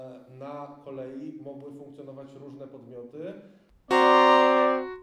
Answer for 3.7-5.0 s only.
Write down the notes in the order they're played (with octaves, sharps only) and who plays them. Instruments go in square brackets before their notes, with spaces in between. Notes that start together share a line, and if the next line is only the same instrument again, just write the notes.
[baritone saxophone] C4 [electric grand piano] F#4 [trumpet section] D5 [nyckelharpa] A#5 C6